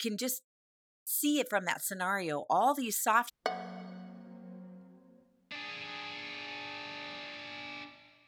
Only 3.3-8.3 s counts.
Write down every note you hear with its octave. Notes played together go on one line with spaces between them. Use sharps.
F#3 A#3 C4 F#5
D4 G#4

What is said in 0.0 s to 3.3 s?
can just see it from that scenario. All these soft